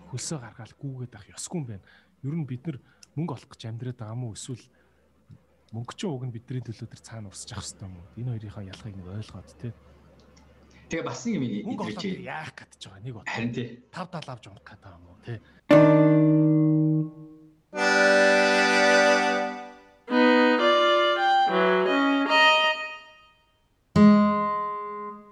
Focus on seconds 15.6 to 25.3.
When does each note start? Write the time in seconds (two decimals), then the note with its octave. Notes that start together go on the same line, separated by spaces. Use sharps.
15.71 D#3 D4
17.75 G3 B3 D4
20.10 B3 D#4
20.61 F4 D5
21.18 G5
21.49 E3 F#3
21.88 C#4 D#5
22.28 D#5 A#5
23.96 G#3